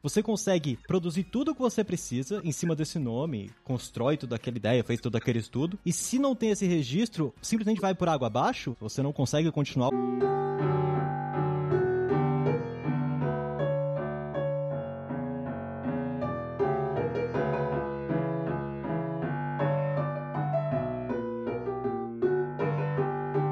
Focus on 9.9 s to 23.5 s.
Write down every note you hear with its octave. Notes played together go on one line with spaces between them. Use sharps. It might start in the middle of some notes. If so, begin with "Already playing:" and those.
Already playing: B2 G4
G1 G4
F#2 D3
G1
F#2 D3
E1 F#4
E2 D3 G4
E1 A#4
E2 D3
D2 B4
D3 C#5
D2 D5
D3 C#5
F#1
E2 C#3
F#1
E2 C#3
E1 D5
D2 C#3 G4
E1 A#4
A#4
D2 C#3 B4
B4
C#2
C#3 E3
C#2
C#3 E3
G1
G2 D3 C#5
G1 D5
D5
G2 D3 F#5
E5
B1 E5
A#2 B4
B1 A#4
G4
A#2 G4
G1 F#4
G2 D3 A#4
B4
G1 G4
D3 G4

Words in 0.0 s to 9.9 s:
Você consegue produzir tudo o que você precisa em cima desse nome, constrói toda aquela ideia, fez todo aquele estudo. E se não tem esse registro, simplesmente vai por água abaixo, você não consegue continuar